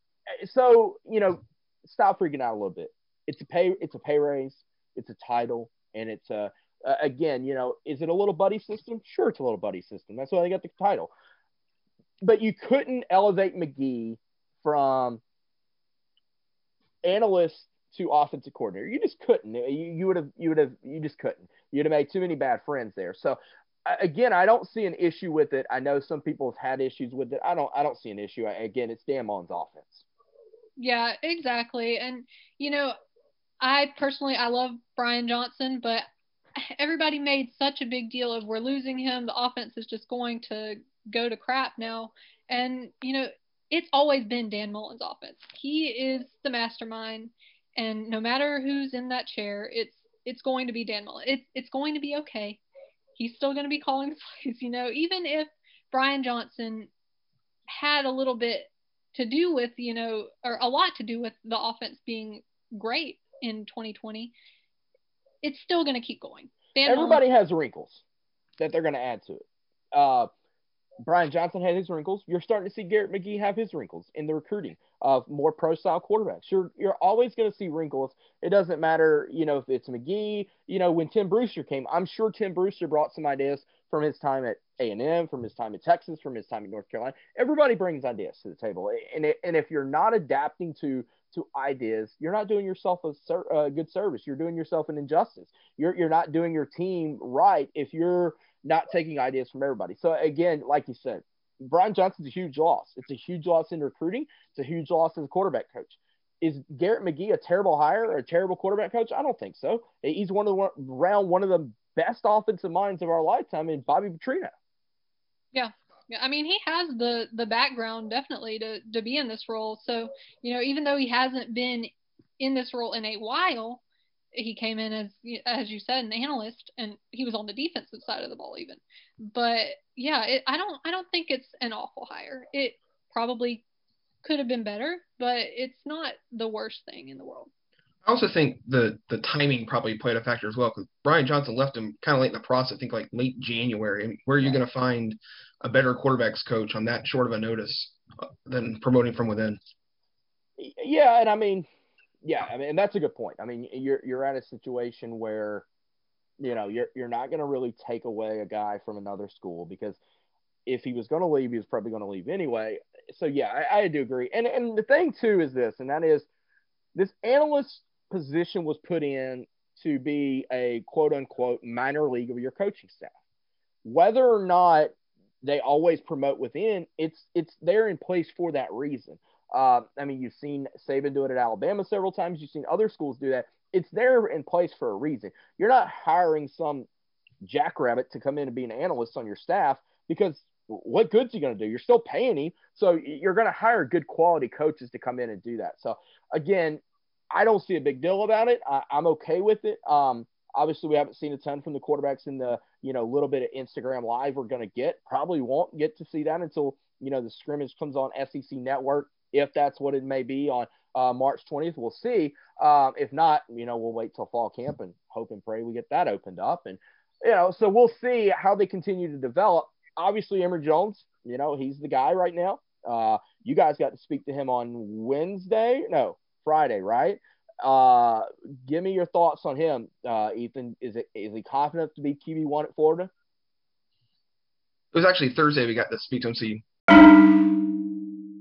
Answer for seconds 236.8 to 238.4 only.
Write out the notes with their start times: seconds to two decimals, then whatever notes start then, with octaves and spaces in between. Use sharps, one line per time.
236.88 G3 G#3 D4 D#4